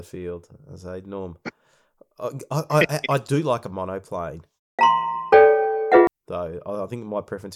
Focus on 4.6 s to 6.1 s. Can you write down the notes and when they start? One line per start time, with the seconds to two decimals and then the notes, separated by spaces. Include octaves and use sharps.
4.79 F5 A#5 C6
5.32 A4 C#5 D5 F5 G5
5.92 F4 G#4 B4 D#5 E5 F#5